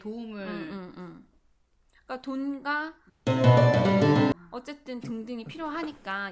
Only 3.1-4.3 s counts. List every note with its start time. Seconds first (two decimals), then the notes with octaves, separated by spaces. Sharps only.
3.27 C3
3.44 B2
3.57 D5
3.74 G2
3.85 G3
4.02 D3
4.16 C3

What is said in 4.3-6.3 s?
어쨌든 등등이 필요하니까